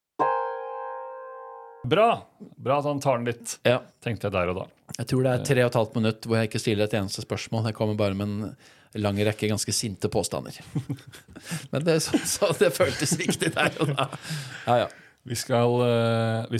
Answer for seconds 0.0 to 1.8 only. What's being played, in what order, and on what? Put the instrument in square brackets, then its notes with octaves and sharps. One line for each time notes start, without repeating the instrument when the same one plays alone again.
[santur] A#4 C5 G5 G#5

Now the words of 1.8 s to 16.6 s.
bra. Bra at han tar den litt, ja. tenkte jeg der og da. Jeg tror det er tre og et halvt minutt hvor jeg ikke stiller et eneste spørsmål. Jeg kommer bare med en lang rekke ganske sinte påstander. Men det, så, så det føltes riktig der og da. Ja, ja. Vi skal, eh, vi